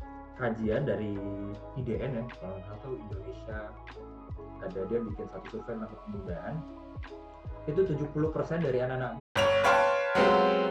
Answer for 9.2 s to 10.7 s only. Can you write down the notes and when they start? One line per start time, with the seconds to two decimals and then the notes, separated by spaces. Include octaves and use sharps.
9.36 G1 C#5 F7
9.64 B4 C#5 F5 G5 A5 C6
10.15 F#3 G#3 B3 C4 F4 G4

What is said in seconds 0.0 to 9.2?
kajian dari IDN ya kalau Indonesia. Ada dia bikin satu survei tentang kepemudaan itu 70% dari anak-anak